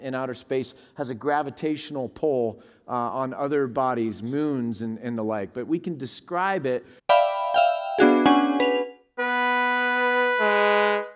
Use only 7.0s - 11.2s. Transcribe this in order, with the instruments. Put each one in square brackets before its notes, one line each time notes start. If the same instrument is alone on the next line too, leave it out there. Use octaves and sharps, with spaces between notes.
[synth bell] D5 E5 F5 G5 B5
E5 F5 G5
B3 D4 F#4 G#4
C#4 D4 F#5 G#5
B4 F7
[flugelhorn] B3 [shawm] B4
[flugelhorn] G#3